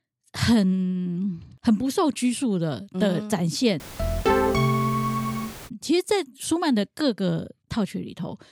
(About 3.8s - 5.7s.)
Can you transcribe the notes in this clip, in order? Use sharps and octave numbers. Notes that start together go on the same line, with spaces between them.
E1 E5
D1 G#3 C4 G4 A4 C5
C3 A3 C#6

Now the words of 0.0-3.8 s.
很很不受拘束的的展现。